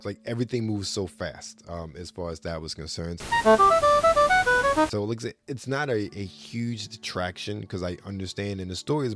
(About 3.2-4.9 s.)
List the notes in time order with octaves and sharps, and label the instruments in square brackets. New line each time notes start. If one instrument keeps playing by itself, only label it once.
[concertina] A#5
A3
G4
E5
D5
E5
D5
F#5
B4
C#5
D#4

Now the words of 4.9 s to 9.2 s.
So like it's not a, a huge detraction because I understand, and the story has